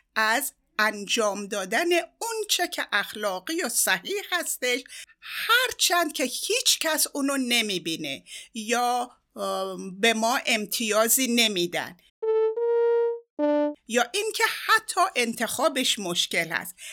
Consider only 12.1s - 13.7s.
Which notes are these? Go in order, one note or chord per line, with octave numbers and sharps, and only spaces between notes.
A4
A#4
D4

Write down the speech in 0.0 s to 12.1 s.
از انجام دادن اون چه که اخلاقی و صحیح هستش. هرچند که هیچ کس اونو نمی‌بینه یا به ما امتیازی نمیدن.